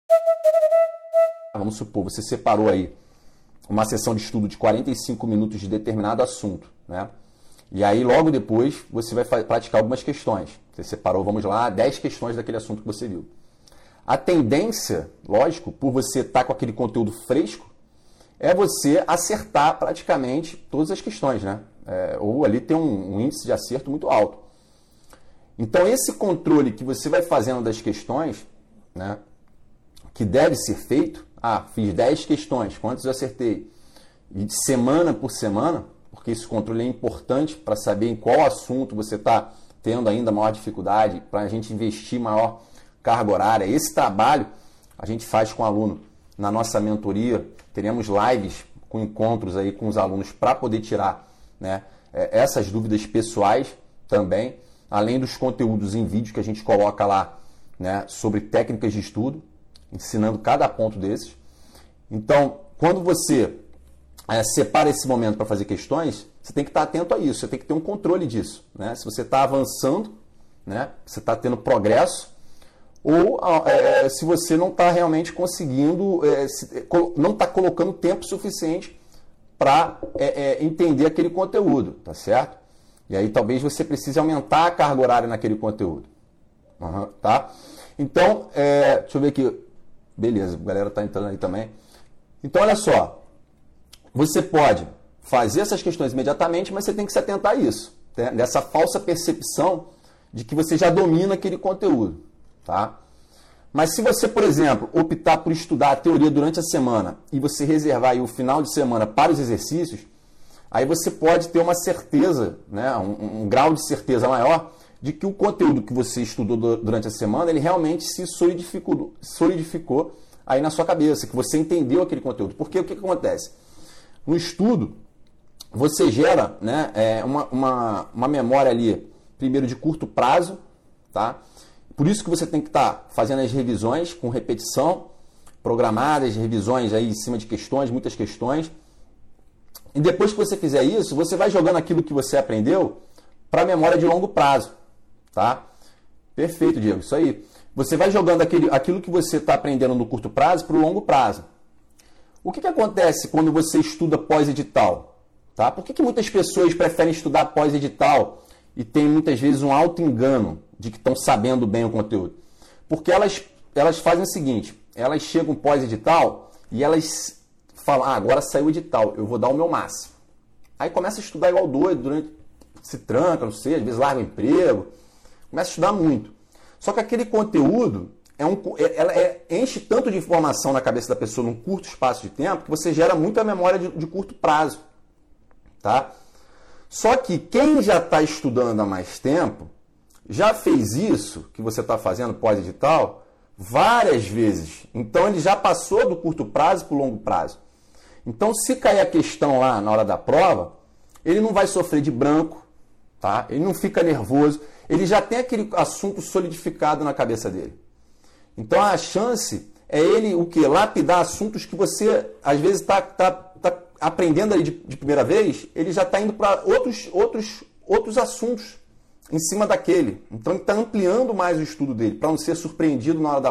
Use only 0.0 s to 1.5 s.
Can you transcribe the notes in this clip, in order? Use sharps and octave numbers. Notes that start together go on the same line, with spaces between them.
E5
E5
D#5
E5
D#5
E5
E5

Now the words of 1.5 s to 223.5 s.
Vamos supor, você separou aí uma sessão de estudo de 45 minutos de determinado assunto, né? E aí, logo depois, você vai praticar algumas questões. Você separou, vamos lá, 10 questões daquele assunto que você viu. A tendência, lógico, por você estar tá com aquele conteúdo fresco, é você acertar praticamente todas as questões, né? É, ou ali ter um, um índice de acerto muito alto. Então, esse controle que você vai fazendo das questões, né, que deve ser feito, ah, fiz 10 questões, quantas eu acertei? E semana por semana, porque esse controle é importante para saber em qual assunto você está tendo ainda maior dificuldade, para a gente investir maior carga horária. Esse trabalho a gente faz com o aluno na nossa mentoria. Teremos lives com encontros aí com os alunos para poder tirar né, é, essas dúvidas pessoais também, além dos conteúdos em vídeo que a gente coloca lá né, sobre técnicas de estudo, ensinando cada ponto desses. Então, quando você é, separa esse momento para fazer questões, você tem que estar atento a isso, você tem que ter um controle disso. Né? Se você está avançando, né? você está tendo progresso, ou é, é, se você não está realmente conseguindo, é, se, é, não está colocando tempo suficiente para é, entender aquele conteúdo, tá certo? E aí talvez você precise aumentar a carga horária naquele conteúdo. Uhum, tá? Então, deixa eu ver aqui. Beleza, a galera está entrando aí também. Então, olha só. Você pode fazer essas questões imediatamente, mas você tem que se atentar a isso, né? dessa falsa percepção de que você já domina aquele conteúdo. Tá? Mas se você, por exemplo, optar por estudar a teoria durante a semana e você reservar o final de semana para os exercícios, aí você pode ter uma certeza, né, um, um grau de certeza maior de que o conteúdo que você estudou durante a semana ele realmente se solidificou, solidificou aí na sua cabeça, que você entendeu aquele conteúdo. Porque o que, que acontece? No estudo, você gera né, é, uma, uma, uma memória ali, primeiro de curto prazo, tá? Por isso que você tem que estar tá fazendo as revisões com repetição, programadas, revisões aí em cima de questões, muitas questões, E depois que você fizer isso, você vai jogando aquilo que você aprendeu para a memória de longo prazo, tá? Perfeito, Diego, isso aí. Você vai jogando aquele, aquilo que você está aprendendo no curto prazo para o longo prazo. O que, que acontece quando você estuda pós-edital? Tá? Por que, que muitas pessoas preferem estudar pós-edital e tem muitas vezes um alto engano de que estão sabendo bem o conteúdo? Porque elas, elas fazem o seguinte: elas chegam pós-edital e elas falam, ah, agora saiu o edital, eu vou dar o meu máximo. Aí começa a estudar igual doido, durante, se tranca, não sei, às vezes larga o emprego, começa a estudar muito. Só que aquele conteúdo é um, é, ela é, enche tanto de informação na cabeça da pessoa num curto espaço de tempo que você gera muita memória de, de curto prazo. Tá? Só que quem já está estudando há mais tempo já fez isso que você está fazendo pós-edital várias vezes. Então ele já passou do curto prazo para o longo prazo. Então, se cair a questão lá na hora da prova, ele não vai sofrer de branco, tá? Ele não fica nervoso, ele já tem aquele assunto solidificado na cabeça dele. Então a chance é ele o que? Lapidar assuntos que você às vezes está tá, tá aprendendo ali de, de, primeira vez, ele já está indo para outros, outros, outros assuntos em cima daquele. Então ele está ampliando mais o estudo dele para não ser surpreendido na hora da